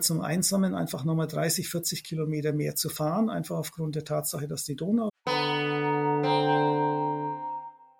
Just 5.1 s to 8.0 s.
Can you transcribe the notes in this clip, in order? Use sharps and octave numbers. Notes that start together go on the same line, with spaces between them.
D3 B3 A#5
C4